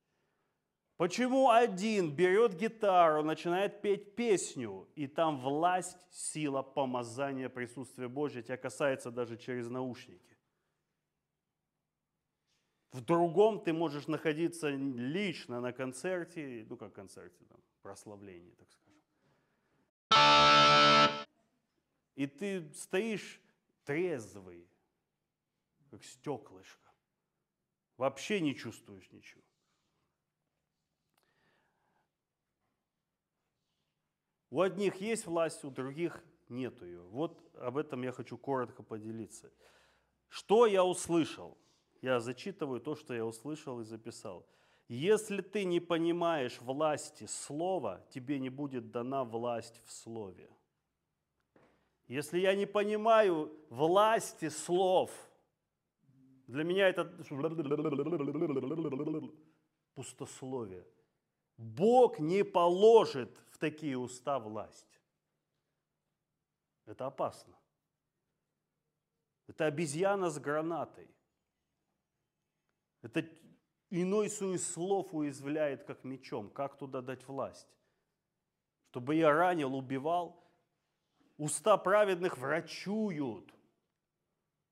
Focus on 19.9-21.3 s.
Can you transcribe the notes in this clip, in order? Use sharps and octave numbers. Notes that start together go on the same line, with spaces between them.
A3 D4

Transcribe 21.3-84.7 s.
И ты стоишь трезвый, как стеклышко. Вообще не чувствуешь ничего. У одних есть власть, у других нет ее. Вот об этом я хочу коротко поделиться. Что я услышал? Я зачитываю то, что я услышал и записал. Если ты не понимаешь власти слова, тебе не будет дана власть в слове. Если я не понимаю власти слов, для меня это пустословие. Бог не положит в такие уста власть. Это опасно. Это обезьяна с гранатой. Это иной сует слов уязвляет, как мечом. Как туда дать власть? Чтобы я ранил, убивал. Уста праведных врачуют.